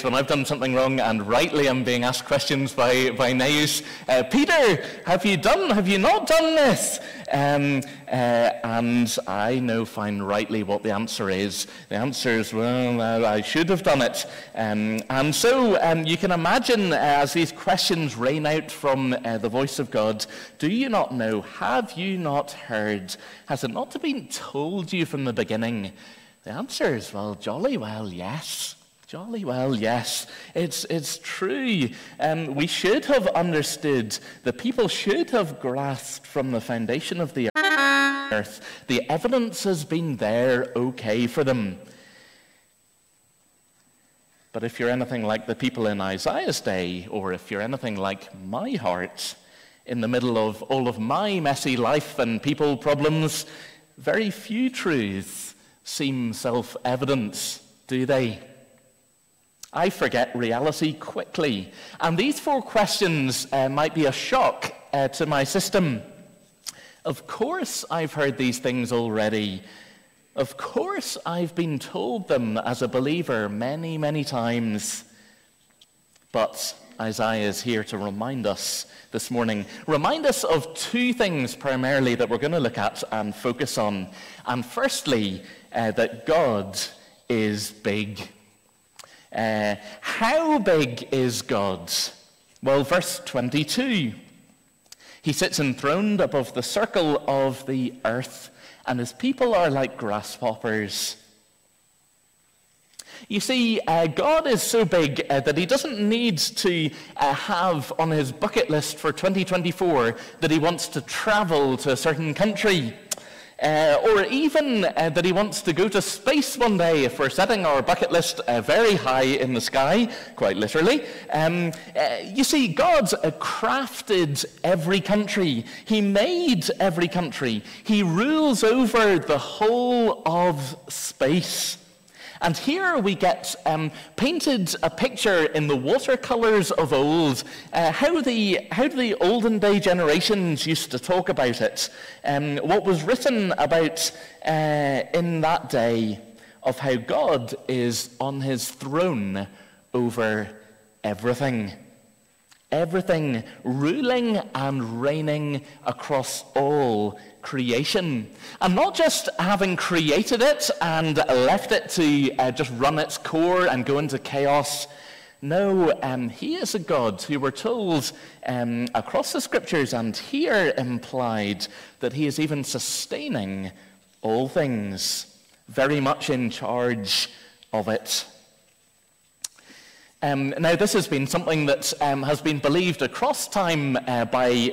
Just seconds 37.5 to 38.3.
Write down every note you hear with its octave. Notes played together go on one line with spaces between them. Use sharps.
D#4
G4
D#4
C#4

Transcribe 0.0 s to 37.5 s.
when I've done something wrong, and rightly I'm being asked questions by, by Naus, uh, Peter, have you done, have you not done this? Um, uh, and I know fine rightly what the answer is. The answer is, well, I should have done it. Um, and so um, you can imagine as these questions rain out from uh, the voice of God, do you not know? Have you not heard? Has it not been told you from the beginning? The answer is, well, jolly well, yes. Jolly well, yes. It's, it's true. Um, we should have understood, the people should have grasped from the foundation of the